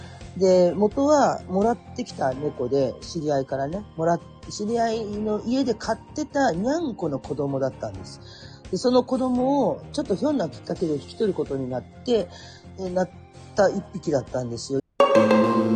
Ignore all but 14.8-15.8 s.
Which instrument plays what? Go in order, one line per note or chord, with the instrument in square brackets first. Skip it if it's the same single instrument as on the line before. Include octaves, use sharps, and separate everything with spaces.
[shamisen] C#5
[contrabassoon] A2 [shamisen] C5
[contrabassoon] A2 [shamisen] C5
[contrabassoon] A#2
A2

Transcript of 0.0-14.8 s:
で、元はもらってきた猫で、知り合いからね、もらっ、知り合いの家で飼ってたにゃんこの子供だったんです。で、その子供をちょっとひょんなきっかけで引き取ることになって、なっった一匹だったんですよ。